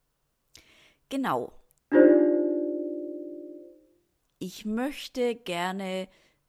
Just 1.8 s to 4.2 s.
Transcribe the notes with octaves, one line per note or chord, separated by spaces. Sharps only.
D4 D#4 F4 G4 C5 D5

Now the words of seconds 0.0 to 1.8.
Genau,